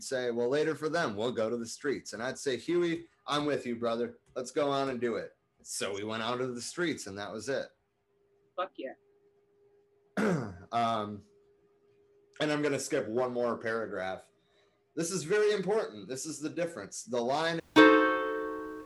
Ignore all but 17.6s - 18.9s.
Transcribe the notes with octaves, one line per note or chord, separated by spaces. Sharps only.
D#4 F#4 A4 C5